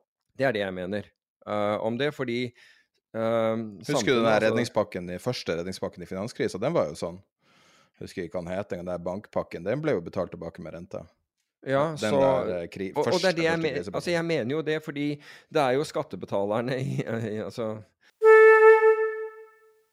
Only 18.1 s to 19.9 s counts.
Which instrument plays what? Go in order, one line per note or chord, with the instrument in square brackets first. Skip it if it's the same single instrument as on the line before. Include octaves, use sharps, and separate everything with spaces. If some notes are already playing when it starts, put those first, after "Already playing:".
[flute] A4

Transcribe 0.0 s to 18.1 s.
Det er det jeg mener uh, om det, fordi uh, Husker du den der altså- redningspakken, den første redningspakken i finanskrisa? Den var jo sånn. Husker ikke hva den het, den der bankpakken. Den ble jo betalt tilbake med rente. Ja, så, der eh, kri, og, og det er det jeg, men, altså jeg mener jo det, fordi det er jo skattebetalerne i, i altså,